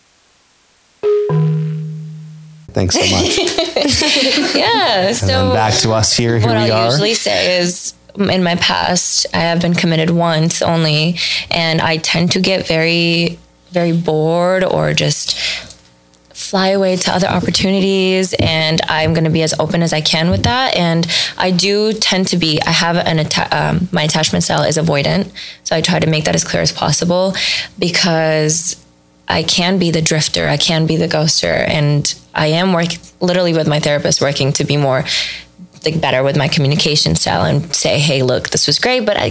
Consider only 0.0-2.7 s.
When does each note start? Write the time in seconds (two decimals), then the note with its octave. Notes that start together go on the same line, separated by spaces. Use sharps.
1.03 G#4
1.29 D#3